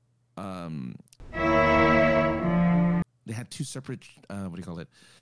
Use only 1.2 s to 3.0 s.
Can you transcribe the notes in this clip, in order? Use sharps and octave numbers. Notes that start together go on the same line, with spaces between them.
E2 D#3 A#3 E4 C#5 E5
D3 F3